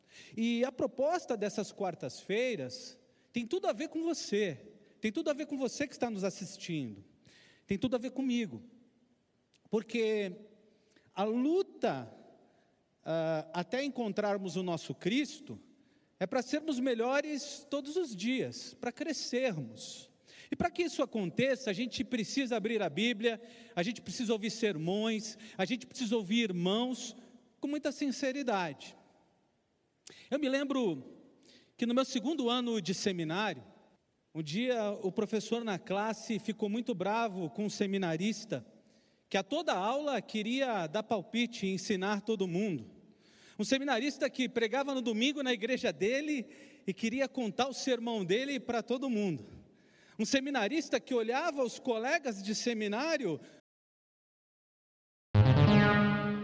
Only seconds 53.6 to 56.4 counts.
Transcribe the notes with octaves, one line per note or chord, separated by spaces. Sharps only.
G#2
C3
D3
G#3